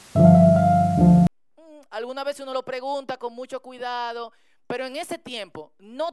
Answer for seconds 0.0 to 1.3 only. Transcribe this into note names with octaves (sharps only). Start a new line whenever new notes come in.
G2 D3 F3 E5
F5
E5
F5
D2 D3 F3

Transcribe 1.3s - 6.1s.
mm, alguna vez uno lo pregunta con mucho cuidado, pero en ese tiempo, no